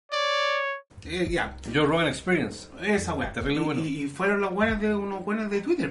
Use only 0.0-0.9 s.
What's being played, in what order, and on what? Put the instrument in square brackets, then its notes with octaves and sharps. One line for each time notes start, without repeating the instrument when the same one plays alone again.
[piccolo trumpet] C#5 [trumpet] D5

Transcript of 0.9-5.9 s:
eh, ya, Joe Rogan Experience. esa weá. Terrible y, bueno. y- fueron los buenos de unos buenos de Twitter.